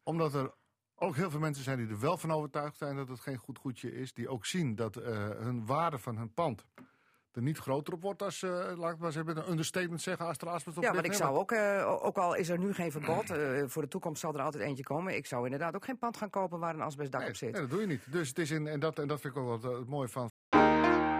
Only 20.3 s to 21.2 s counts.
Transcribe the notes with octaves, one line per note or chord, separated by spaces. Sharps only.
D#2 D#3 A#3 D#4 G#4
F4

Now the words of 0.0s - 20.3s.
Omdat er ook heel veel mensen zijn die er wel van overtuigd zijn dat het geen goed goedje is. Die ook zien dat eh, hun waarde van hun pand er niet groter op wordt als, eh laat ik maar zeggen, een understatement zeggen, als er asbest op Ja, maar ik zou ook, eh, ook al is er nu geen verbod, eh, voor de toekomst zal er altijd eentje komen. Ik zou inderdaad ook geen pand gaan kopen waar een asbestdak Nee, op zit. nee, dat doe je niet. Dus het is in, en, dat, en dat vind ik ook wel het mooie van,